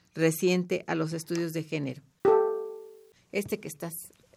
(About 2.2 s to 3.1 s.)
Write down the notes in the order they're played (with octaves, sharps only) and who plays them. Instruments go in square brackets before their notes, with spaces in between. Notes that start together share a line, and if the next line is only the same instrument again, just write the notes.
[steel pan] G4 A4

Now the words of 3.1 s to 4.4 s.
Este que estás